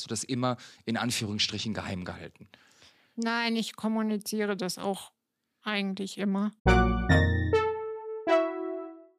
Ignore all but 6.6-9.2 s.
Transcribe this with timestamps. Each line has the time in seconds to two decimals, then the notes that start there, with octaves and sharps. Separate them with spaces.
6.66 A#1 A#2 F#3 F#5 D6 F#6
7.09 F2 A#2 D#3 A6 A#6
7.53 A4
8.27 E4 F#4 E5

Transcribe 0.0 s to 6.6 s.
du das immer in Anführungsstrichen geheim gehalten? Nein, ich kommuniziere das auch eigentlich immer.